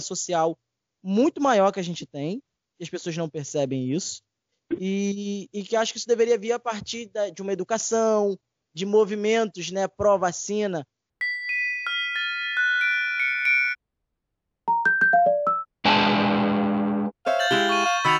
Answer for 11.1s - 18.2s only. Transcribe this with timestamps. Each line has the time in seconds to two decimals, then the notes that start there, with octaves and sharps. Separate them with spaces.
11.21 B6
11.49 D#7
11.87 F6
12.16 A6
12.57 F#6
12.81 D7
13.20 C#7
13.45 D7
14.68 A#5
14.85 G6
15.01 G6
15.13 F5
15.26 D5
15.47 E6
15.85 G#3 D4 B4 D5 G#5 A5
17.26 C5 C#5 E5 F5
17.39 G6 A6 F#7
17.51 G#3 E4 G4 G7
17.69 C#6 D#7
17.85 F5
18.05 D#3 F#4 B5 E6 C#7 F7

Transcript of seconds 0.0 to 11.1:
social muito maior que a gente tem, e as pessoas não percebem isso. E, e que acho que isso deveria vir a partir da, de uma educação, de movimentos né, pró-vacina,